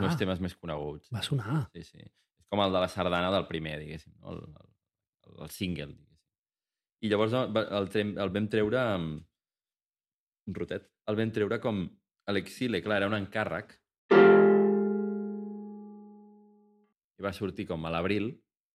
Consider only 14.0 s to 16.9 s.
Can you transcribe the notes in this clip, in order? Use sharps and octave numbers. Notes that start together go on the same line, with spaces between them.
G#3 F4 G4 A4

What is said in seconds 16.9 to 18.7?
i va sortir com a l'abril,